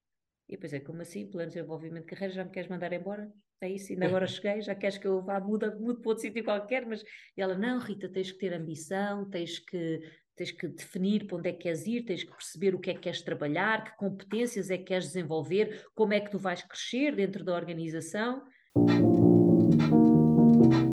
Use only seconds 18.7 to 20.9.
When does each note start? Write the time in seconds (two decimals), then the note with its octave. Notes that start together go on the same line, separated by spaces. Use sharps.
18.76 A#1
18.99 A2 F3
19.21 A#1
19.45 A2 F3
19.68 D#2
19.90 D#3 A#3 D#4
20.14 D#2
20.36 D#3 A#3 D#4
20.60 C2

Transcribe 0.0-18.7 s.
E depois é como assim, plano de desenvolvimento de carreira, já me queres mandar embora? É isso, ainda agora cheguei, já queres que eu vá, mude, mude para outro sítio qualquer, mas ela, não Rita, tens que ter ambição, tens que, tens que definir para onde é que queres ir, tens que perceber o que é que queres trabalhar, que competências é que queres desenvolver, como é que tu vais crescer dentro da organização.